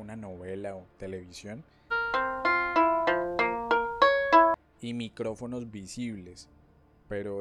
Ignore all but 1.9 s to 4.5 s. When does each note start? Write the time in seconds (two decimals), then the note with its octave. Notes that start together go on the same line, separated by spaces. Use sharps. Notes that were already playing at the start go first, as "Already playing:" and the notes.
Already playing: A#4
2.14 C4
2.45 F4
2.76 E4
3.07 F3
3.39 A#3
3.71 A#4
4.02 C#5
4.32 E4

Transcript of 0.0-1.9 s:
una novela o televisión